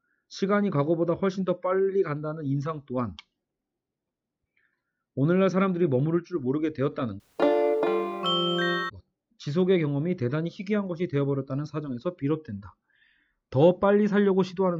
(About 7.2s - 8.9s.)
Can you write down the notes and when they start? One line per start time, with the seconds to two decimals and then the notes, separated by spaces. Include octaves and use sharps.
7.40 D4 F4 A4
7.83 G3 F4
8.23 F3 C#6 E6 G7
8.58 G6 A#6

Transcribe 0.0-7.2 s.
시간이 과거보다 훨씬 더 빨리 간다는 인상 또한 오늘날 사람들이 머무를 줄 모르게 되었다는